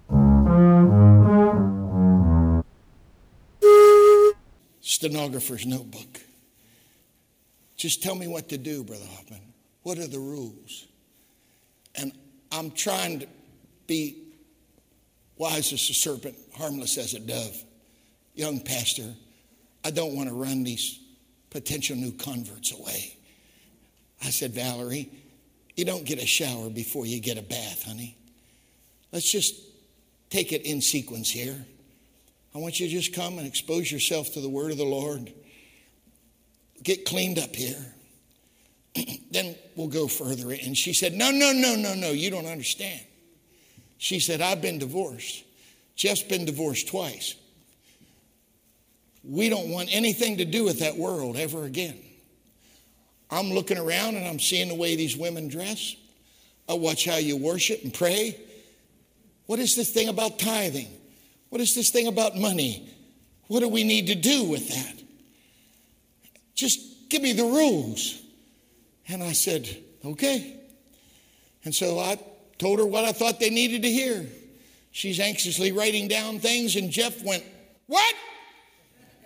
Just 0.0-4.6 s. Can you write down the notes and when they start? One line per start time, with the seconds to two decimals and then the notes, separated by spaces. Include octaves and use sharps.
0.13 C#2
0.49 F3
0.91 G#2
1.26 G#3
1.59 G2
1.90 F#2
2.26 E2
3.63 G#4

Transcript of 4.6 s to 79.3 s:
stenographer's notebook. Just tell me what to do, Brother Hoffman. What are the rules? And I'm trying to be wise as a serpent, harmless as a dove. Young pastor, I don't want to run these potential new converts away. I said, Valerie, you don't get a shower before you get a bath, honey. Let's just take it in sequence here. I want you to just come and expose yourself to the word of the Lord. Get cleaned up here. then we'll go further. And she said, No, no, no, no, no, you don't understand. She said, I've been divorced. Jeff's been divorced twice. We don't want anything to do with that world ever again. I'm looking around and I'm seeing the way these women dress. I watch how you worship and pray. What is this thing about tithing? What is this thing about money? What do we need to do with that? Just give me the rules. And I said, okay. And so I told her what I thought they needed to hear. She's anxiously writing down things, and Jeff went, What?